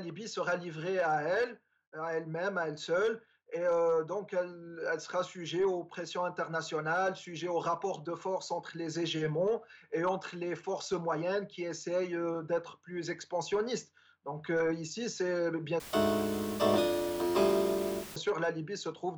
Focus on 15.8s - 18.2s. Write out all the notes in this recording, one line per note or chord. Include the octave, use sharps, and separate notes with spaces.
D2 G#2 A3 F#5
G#2 B2 A3 D5
F2 D4 D#6
F2
D2 C3 F3 G3 G#5